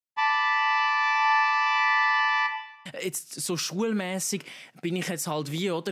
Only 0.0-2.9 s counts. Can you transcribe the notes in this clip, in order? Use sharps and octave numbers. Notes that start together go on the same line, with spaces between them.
A5 B5 D6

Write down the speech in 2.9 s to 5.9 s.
jetzt so schulmäßig bin ich jetzt halt wie, oder?